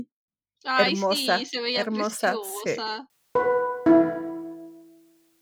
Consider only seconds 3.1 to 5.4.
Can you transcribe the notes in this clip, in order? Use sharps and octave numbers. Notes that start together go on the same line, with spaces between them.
B4
E4